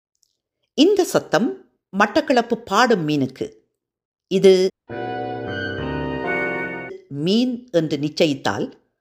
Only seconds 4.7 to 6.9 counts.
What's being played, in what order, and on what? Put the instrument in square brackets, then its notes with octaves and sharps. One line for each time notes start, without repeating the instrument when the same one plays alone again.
[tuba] C2 [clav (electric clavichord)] A#2 [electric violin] B4 F#5
[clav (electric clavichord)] G2 [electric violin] F#6 G6
[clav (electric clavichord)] D2 C4 [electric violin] D#5 A#5
[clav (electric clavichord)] F3 F4 [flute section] F#4 D5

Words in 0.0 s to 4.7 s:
இந்த சத்தம் மட்டக்களப்பு பாடும் மீனுக்கு இது